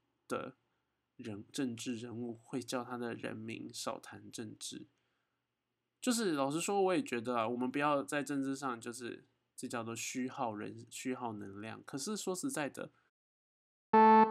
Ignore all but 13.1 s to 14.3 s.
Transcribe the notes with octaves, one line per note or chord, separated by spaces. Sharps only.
A3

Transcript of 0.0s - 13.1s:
的人政治人物会叫他的人民少谈政治？就是老实说，我也觉得啊，我们不要在政治上就是这叫做虚耗人、虚耗能量。可是说实在的，